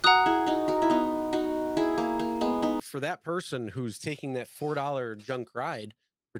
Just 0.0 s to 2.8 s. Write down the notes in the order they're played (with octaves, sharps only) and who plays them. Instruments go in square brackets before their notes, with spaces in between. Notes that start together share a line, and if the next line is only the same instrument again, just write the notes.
[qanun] F#4 A#4 [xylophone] F#5 A#5 D#6 F#6
[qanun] E4 G#4
D#4 F#4
F#4 A#4
E4
B3 D#4
D#4 F#4
E4 G#4
A#3
A#3
G#3 B3
B3 D#4